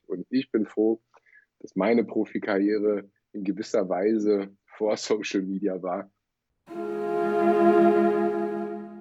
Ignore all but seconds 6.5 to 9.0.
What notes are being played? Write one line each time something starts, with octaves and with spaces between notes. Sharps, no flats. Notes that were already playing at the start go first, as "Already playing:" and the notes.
G#3 F4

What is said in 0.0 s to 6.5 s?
Und ich bin froh, dass meine Profikarriere in gewisser Weise vor Social Media war.